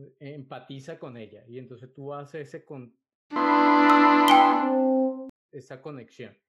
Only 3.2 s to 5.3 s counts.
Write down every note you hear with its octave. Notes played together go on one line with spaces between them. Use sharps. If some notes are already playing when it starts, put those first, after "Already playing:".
B3 D4 E4 C6
E6
G5 G#5 G7
C4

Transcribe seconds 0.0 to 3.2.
empatiza con ella y entonces tú haces ese con,